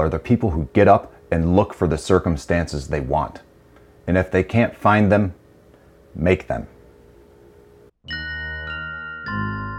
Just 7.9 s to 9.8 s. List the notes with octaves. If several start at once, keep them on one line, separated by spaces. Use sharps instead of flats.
D#2 F#6 A#6 F#7
F6 F7
G#1 C6 A6